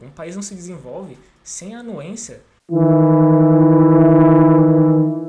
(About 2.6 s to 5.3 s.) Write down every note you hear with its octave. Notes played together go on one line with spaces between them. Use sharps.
D#3 E3 E4